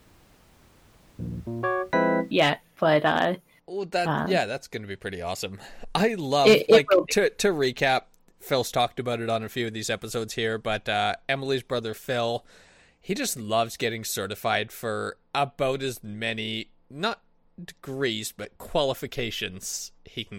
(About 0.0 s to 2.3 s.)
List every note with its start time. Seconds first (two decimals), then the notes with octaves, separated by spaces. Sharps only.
1.19 A#1 D#2
1.47 A#2
1.63 F#4 C#5 D6
1.93 F3 G#3 C4 E4 B4 B6